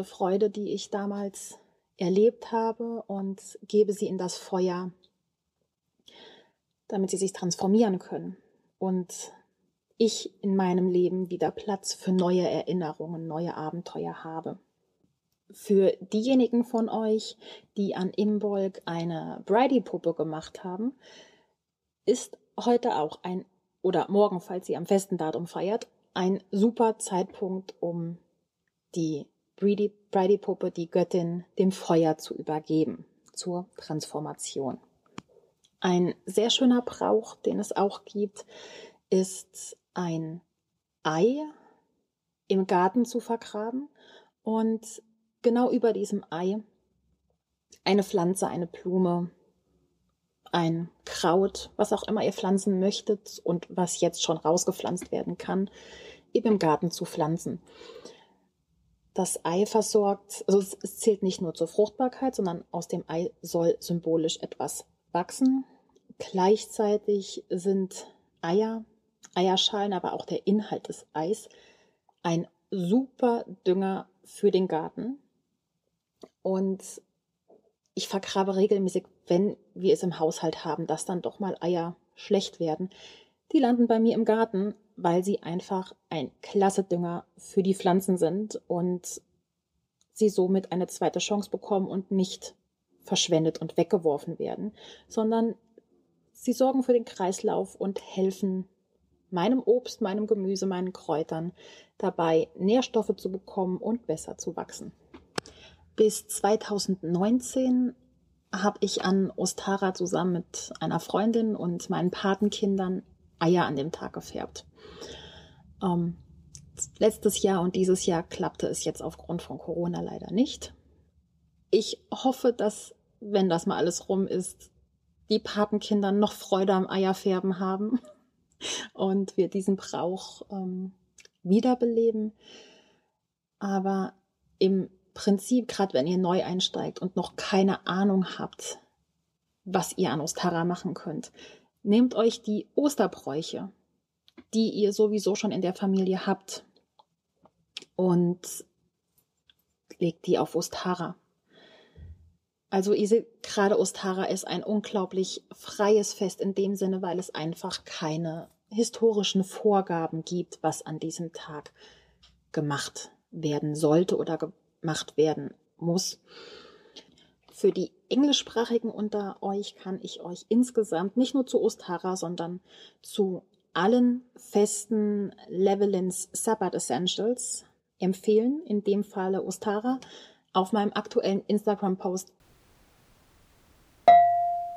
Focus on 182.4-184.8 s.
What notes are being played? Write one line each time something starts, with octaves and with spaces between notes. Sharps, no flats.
F5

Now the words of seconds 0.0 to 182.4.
Freude, die ich damals erlebt habe und gebe sie in das Feuer, damit sie sich transformieren können und ich in meinem Leben wieder Platz für neue Erinnerungen, neue Abenteuer habe. Für diejenigen von euch, die an Imbolg eine Bridie-Puppe gemacht haben, ist heute auch ein, oder morgen, falls sie am festen Datum feiert, ein super Zeitpunkt, um die Brady-Puppe, die Göttin, dem Feuer zu übergeben zur Transformation. Ein sehr schöner Brauch, den es auch gibt, ist ein Ei im Garten zu vergraben und genau über diesem Ei eine Pflanze, eine Blume, ein Kraut, was auch immer ihr pflanzen möchtet und was jetzt schon rausgepflanzt werden kann, eben im Garten zu pflanzen das Ei versorgt, also es zählt nicht nur zur Fruchtbarkeit, sondern aus dem Ei soll symbolisch etwas wachsen. Gleichzeitig sind Eier, Eierschalen, aber auch der Inhalt des Eis ein super Dünger für den Garten. Und ich vergrabe regelmäßig, wenn wir es im Haushalt haben, dass dann doch mal Eier schlecht werden. Die landen bei mir im Garten, weil sie einfach ein klasse Dünger für die Pflanzen sind und sie somit eine zweite Chance bekommen und nicht verschwendet und weggeworfen werden, sondern sie sorgen für den Kreislauf und helfen meinem Obst, meinem Gemüse, meinen Kräutern dabei, Nährstoffe zu bekommen und besser zu wachsen. Bis 2019 habe ich an Ostara zusammen mit einer Freundin und meinen Patenkindern Eier an dem Tag gefärbt. Ähm, letztes Jahr und dieses Jahr klappte es jetzt aufgrund von Corona leider nicht. Ich hoffe, dass, wenn das mal alles rum ist, die Patenkinder noch Freude am Eierfärben haben und wir diesen Brauch ähm, wiederbeleben. Aber im Prinzip, gerade wenn ihr neu einsteigt und noch keine Ahnung habt, was ihr an Ostara machen könnt, nehmt euch die Osterbräuche, die ihr sowieso schon in der Familie habt, und legt die auf Ostara. Also ihr seht, gerade Ostara ist ein unglaublich freies Fest in dem Sinne, weil es einfach keine historischen Vorgaben gibt, was an diesem Tag gemacht werden sollte oder gemacht werden muss. Für die Englischsprachigen unter euch kann ich euch insgesamt nicht nur zu Ostara, sondern zu allen festen Levelins Sabbath Essentials empfehlen, in dem Falle Ostara. Auf meinem aktuellen Instagram-Post